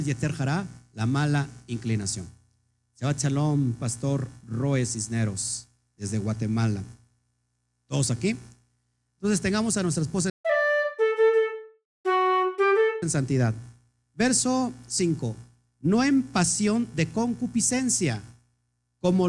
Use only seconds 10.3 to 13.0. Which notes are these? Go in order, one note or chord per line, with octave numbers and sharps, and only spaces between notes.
E5
D5
A4
A4
A4
F#4
G4
A4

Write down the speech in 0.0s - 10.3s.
Yetzer Hará? La mala inclinación. Shabbat Shalom, Pastor Roe Cisneros, desde Guatemala. ¿Todos aquí? Entonces tengamos a nuestra esposa